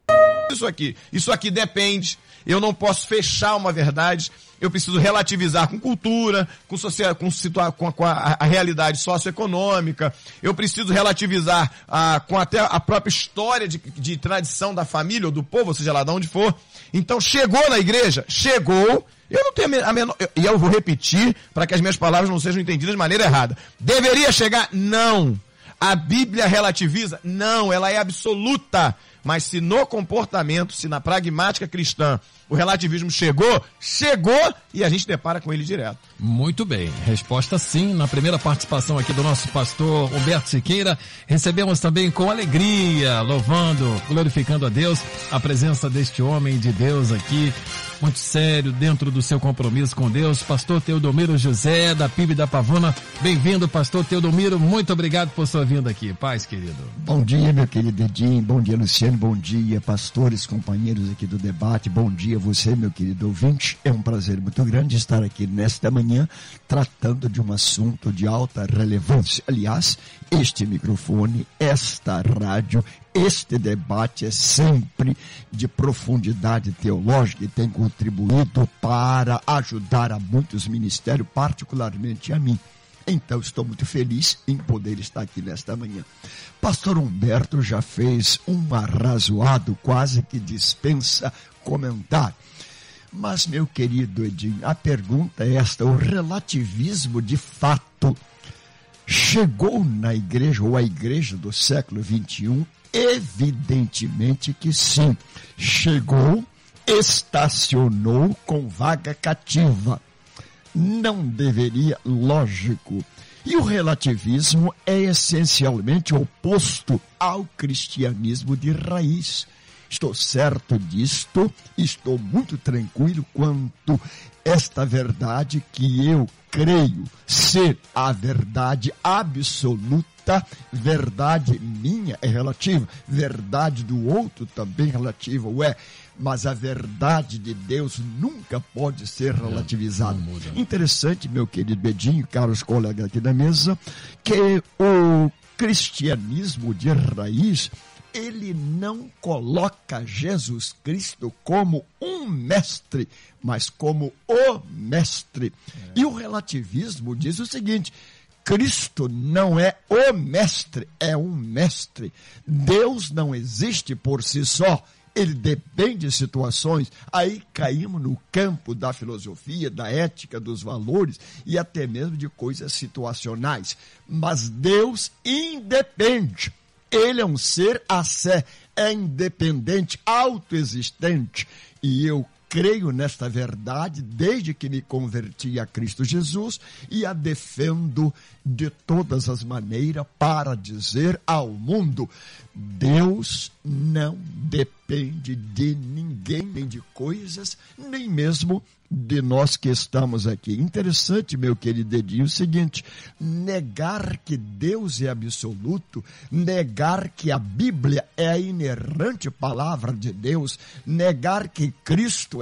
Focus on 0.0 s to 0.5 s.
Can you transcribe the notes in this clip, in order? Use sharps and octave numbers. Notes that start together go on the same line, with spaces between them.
D#5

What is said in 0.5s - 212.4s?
isso aqui. Isso aqui depende. Eu não posso fechar uma verdade. Eu preciso relativizar com cultura, com, social, com, situa com, a, com a, a, realidade socioeconômica. Eu preciso relativizar a, com até a própria história de, de tradição da família ou do povo, seja lá de onde for. Então chegou na igreja, chegou. Eu não tenho a menor. E eu vou repetir para que as minhas palavras não sejam entendidas de maneira errada. Deveria chegar? Não. A Bíblia relativiza? Não, ela é absoluta. Mas se no comportamento, se na pragmática cristã, o relativismo chegou, chegou e a gente depara com ele direto. Muito bem. Resposta sim. Na primeira participação aqui do nosso pastor Humberto Siqueira, recebemos também com alegria, louvando, glorificando a Deus, a presença deste homem de Deus aqui, muito sério dentro do seu compromisso com Deus, pastor Teodomiro José, da PIB da Pavuna. Bem-vindo, pastor Teodomiro. Muito obrigado por sua vinda aqui. Paz, querido. Bom dia, meu querido Edinho. Bom dia, Luciano. Bom dia, pastores, companheiros aqui do debate. Bom dia você, meu querido ouvinte. É um prazer muito grande estar aqui nesta manhã tratando de um assunto de alta relevância. Aliás, este microfone, esta rádio este debate é sempre de profundidade teológica e tem contribuído para ajudar a muitos ministérios, particularmente a mim. Então estou muito feliz em poder estar aqui nesta manhã. Pastor Humberto já fez um arrazoado, quase que dispensa comentário. Mas, meu querido Edinho, a pergunta é esta: o relativismo de fato chegou na igreja, ou a igreja do século 21 Evidentemente que sim. Chegou, estacionou com vaga cativa. Não deveria, lógico. E o relativismo é essencialmente oposto ao cristianismo de raiz. Estou certo disto, estou muito tranquilo quanto esta verdade que eu creio ser a verdade absoluta, verdade minha é relativa, verdade do outro também relativa, ué, mas a verdade de Deus nunca pode ser relativizada. Interessante, meu querido Bedinho, caros colegas aqui da mesa, que o cristianismo de raiz ele não coloca Jesus Cristo como um mestre, mas como o mestre. É. E o relativismo diz o seguinte: Cristo não é o mestre, é um mestre. Deus não existe por si só. Ele depende de situações. Aí caímos no campo da filosofia, da ética, dos valores e até mesmo de coisas situacionais. Mas Deus independe. Ele é um ser a sé, é independente, autoexistente. E eu creio nesta verdade desde que me converti a Cristo Jesus e a defendo de todas as maneiras para dizer ao mundo: Deus não depende de ninguém, nem de coisas, nem mesmo de nós que estamos aqui. Interessante, meu querido Edinho, o seguinte: negar que Deus é absoluto, negar que a Bíblia é a inerrante palavra de Deus, negar que Cristo